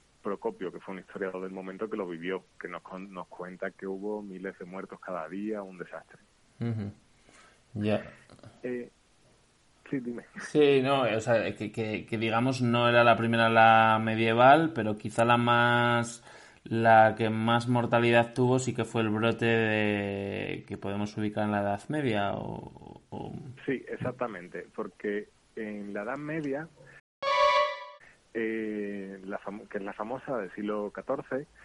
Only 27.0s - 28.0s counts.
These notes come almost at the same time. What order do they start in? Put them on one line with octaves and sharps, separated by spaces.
C#5 D5 B5